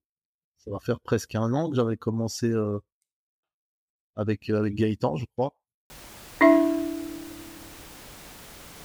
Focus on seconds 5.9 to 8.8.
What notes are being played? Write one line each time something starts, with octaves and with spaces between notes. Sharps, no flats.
D4 E4 E5